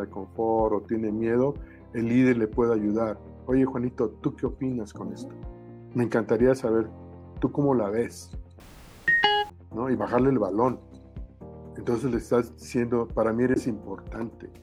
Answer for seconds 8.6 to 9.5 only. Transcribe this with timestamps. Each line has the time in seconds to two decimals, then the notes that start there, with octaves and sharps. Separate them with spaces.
9.08 A#6
9.24 G#4 G#5